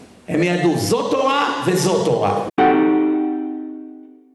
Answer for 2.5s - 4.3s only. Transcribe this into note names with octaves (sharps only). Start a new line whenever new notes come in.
C4 D#4 F#4 G4 A4 F#5